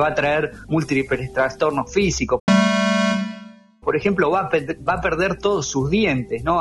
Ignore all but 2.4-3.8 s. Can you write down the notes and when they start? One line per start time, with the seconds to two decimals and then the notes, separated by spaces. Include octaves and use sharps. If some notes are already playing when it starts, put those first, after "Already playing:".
2.48 G3 A3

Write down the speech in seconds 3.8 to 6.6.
Por ejemplo, va a, va a perder todos sus dientes, ¿no?